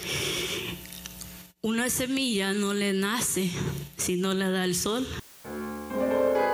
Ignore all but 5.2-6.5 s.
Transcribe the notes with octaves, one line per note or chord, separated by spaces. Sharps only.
D2
C3 G#3 C5
D5
A4 C5
G#4 B4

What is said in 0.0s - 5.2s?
Una semilla no le nace si no le da el sol,